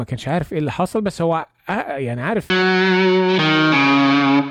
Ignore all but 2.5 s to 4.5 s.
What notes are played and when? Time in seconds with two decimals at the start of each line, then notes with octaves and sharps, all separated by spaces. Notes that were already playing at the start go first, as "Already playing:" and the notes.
Already playing: F#3
3.39 D#3
3.72 C#3